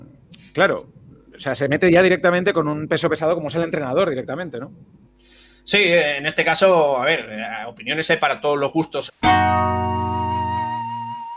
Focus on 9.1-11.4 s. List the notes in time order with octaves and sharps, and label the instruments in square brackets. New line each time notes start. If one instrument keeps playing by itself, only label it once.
[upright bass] F#2 [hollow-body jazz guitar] A#2 F#5 C6 [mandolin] D#4 F#4 [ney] A#5